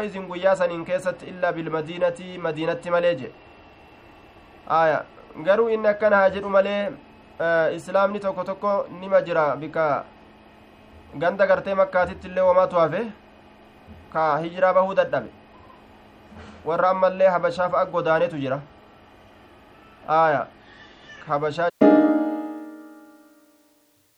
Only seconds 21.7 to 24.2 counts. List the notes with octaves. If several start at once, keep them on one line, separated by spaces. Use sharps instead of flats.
A#3 D4 D#4 G#4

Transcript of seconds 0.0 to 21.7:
إذن قياسا إن كيست إلا بالمدينة مدينة inni akkana haa jedhu malee islaamni tokko tokko nima jira bika ganda gartee makkaatitti illee wamaatu hafe ka hijiraa bahuu dadhabe warra ammallee habashaaf ak godaanetu jira aya habashaa